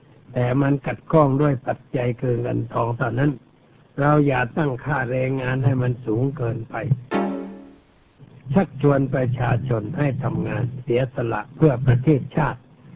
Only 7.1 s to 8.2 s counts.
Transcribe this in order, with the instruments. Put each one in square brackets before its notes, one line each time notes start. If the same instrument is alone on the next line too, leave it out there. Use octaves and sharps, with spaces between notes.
[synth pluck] G3 C#4 D#4 F4 A4